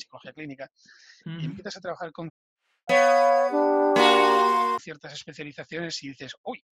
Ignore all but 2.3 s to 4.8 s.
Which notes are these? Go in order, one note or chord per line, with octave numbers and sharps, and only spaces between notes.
B3 C#5 F5
D4 G4
A#3 F#4 C6